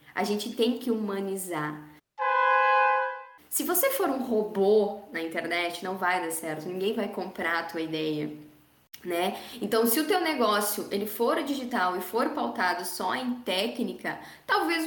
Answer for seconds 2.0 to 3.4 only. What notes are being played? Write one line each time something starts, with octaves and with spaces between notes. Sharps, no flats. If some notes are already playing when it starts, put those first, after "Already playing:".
B4 C5 G#5